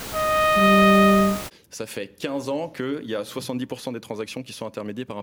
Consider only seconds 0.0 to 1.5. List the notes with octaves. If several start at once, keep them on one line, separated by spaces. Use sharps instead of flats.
D#5
G3